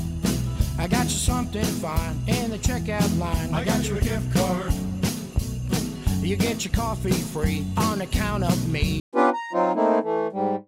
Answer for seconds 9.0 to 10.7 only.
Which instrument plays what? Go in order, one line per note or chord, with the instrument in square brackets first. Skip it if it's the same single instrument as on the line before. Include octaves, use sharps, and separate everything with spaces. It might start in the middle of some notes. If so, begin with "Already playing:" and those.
[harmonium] B3 C#4 D4 F4 G4 B4
A#5
F#3 C4 D#4 F4
A3 A#3 C4 D#4 E4
E3 A3
G#2 G3